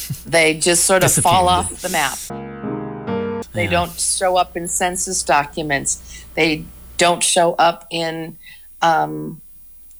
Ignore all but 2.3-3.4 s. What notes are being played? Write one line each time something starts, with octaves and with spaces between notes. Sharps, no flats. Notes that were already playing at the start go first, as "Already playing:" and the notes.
Already playing: C#2 A#3
C3 D#3 G#3
G2 A#3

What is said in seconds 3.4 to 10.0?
They yeah. don't show up in census documents. They don't show up in um,